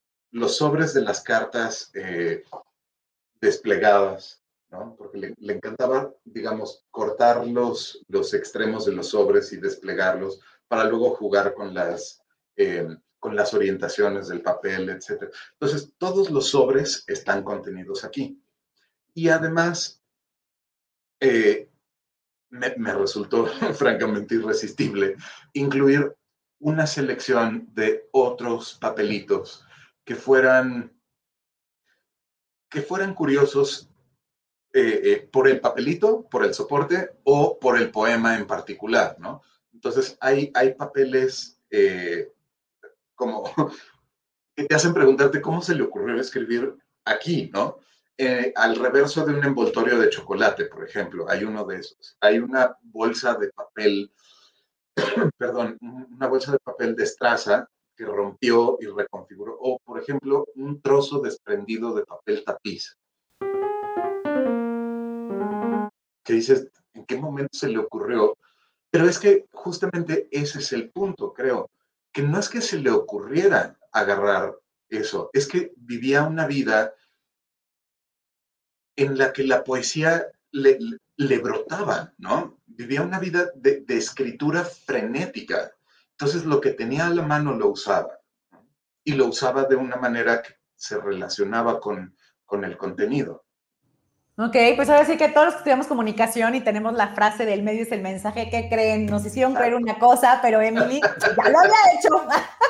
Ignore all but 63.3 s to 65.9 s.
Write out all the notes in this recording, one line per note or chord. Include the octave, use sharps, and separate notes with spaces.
G4
G4
G#4
G#4
F4
G4
D4
C4
A#3
G3
G#3
G#3
A#3
G#3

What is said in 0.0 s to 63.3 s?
los sobres de las cartas eh, desplegadas, ¿no? Porque le, encantaba, digamos, cortar los, los extremos de los sobres y desplegarlos para luego jugar con las, eh, con las orientaciones del papel, etc. Entonces, todos los sobres están contenidos aquí. Y además, eh, me, resultó francamente irresistible incluir una selección de otros papelitos que fueran, que fueran curiosos eh, eh, por el papelito, por el soporte o por el poema en particular, ¿no? Entonces hay, hay papeles como que te hacen preguntarte cómo se le ocurrió escribir aquí, ¿no? Eh, al reverso de un envoltorio de chocolate, por ejemplo, hay uno de esos. Hay una bolsa de papel, perdón, una bolsa de papel de estraza que rompió y reconfiguró. O, por ejemplo, un trozo desprendido de papel tapiz,